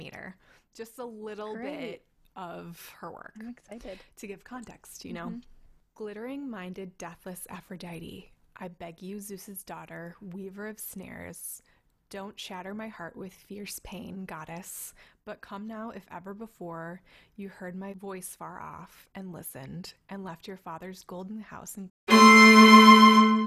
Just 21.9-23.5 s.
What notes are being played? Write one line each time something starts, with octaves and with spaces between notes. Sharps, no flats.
A3 C6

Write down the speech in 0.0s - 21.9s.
meter just a little Great. bit of her work I'm excited. to give context, you know. Mm-hmm. Glittering minded, deathless Aphrodite, I beg you, Zeus's daughter, weaver of snares, don't shatter my heart with fierce pain, goddess, but come now, if ever before, you heard my voice far off, and listened, and left your father's golden house and